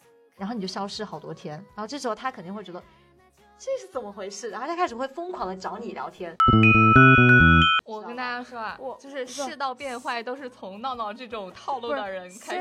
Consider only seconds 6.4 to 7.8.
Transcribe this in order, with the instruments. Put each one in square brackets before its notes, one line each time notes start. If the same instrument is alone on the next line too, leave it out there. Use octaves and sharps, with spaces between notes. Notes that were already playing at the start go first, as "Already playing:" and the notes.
Already playing: [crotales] E6
[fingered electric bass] B2
A2
[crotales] D#7
[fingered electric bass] A2
[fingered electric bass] C3 [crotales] F#6
[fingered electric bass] B2
[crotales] F#6
[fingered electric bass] E2
[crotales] G7